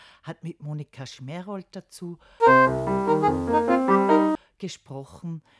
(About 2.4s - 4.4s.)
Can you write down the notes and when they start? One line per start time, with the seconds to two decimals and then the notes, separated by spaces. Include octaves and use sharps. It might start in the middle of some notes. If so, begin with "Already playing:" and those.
2.42 A#4
2.46 C3 C5
2.66 C2
2.87 G3
3.07 D#3 A#4
3.22 G#4
3.27 F2
3.47 A#3
3.53 D#4
3.68 C4 F4
3.88 G3 G4
4.09 D#4 A#4